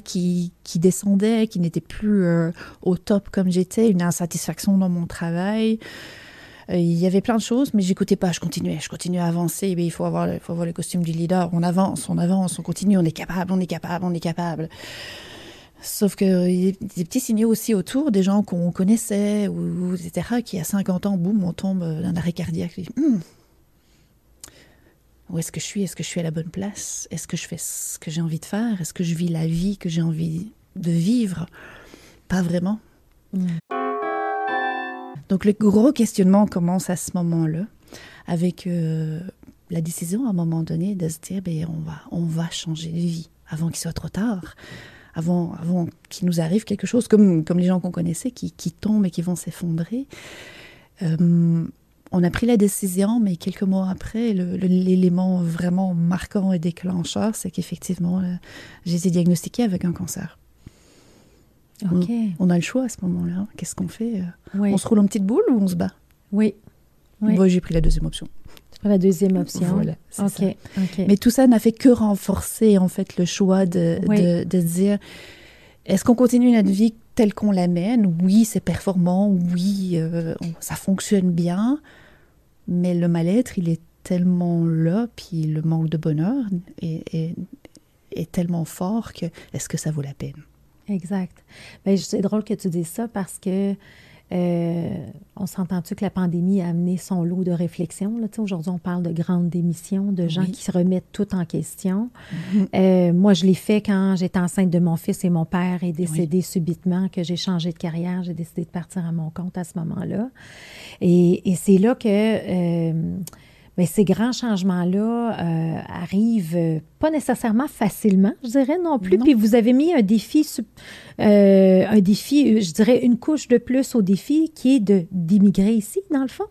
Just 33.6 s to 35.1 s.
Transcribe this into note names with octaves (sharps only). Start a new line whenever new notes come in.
C4 F#4 G#4 F5 C#6
E4 D5 E5 G5
C4 E4 F#4 A5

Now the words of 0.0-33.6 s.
qui, qui descendait, qui n'était plus euh, au top comme j'étais, une insatisfaction dans mon travail. Euh, il y avait plein de choses, mais j'écoutais pas. Je continuais, je continuais à avancer. Mais il faut avoir, il faut avoir le costume du leader. On avance, on avance, on continue. On est capable, on est capable, on est capable. Sauf qu'il y a des petits signaux aussi autour, des gens qu'on connaissait, ou, etc., qui à 50 ans, boum, on tombe d'un arrêt cardiaque. Hmm, où est-ce que je suis? Est-ce que je suis à la bonne place? Est-ce que je fais ce que j'ai envie de faire? Est-ce que je vis la vie que j'ai envie de vivre? Pas vraiment. Hmm.